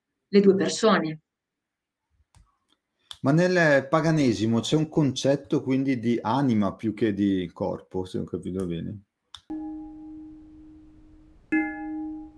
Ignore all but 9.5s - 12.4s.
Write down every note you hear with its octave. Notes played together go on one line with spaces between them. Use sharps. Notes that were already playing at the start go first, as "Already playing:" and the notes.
Already playing: D#4
D#4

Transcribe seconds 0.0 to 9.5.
le due persone. Ma nel paganesimo c'è un concetto quindi di anima più che di corpo, se ho capito bene.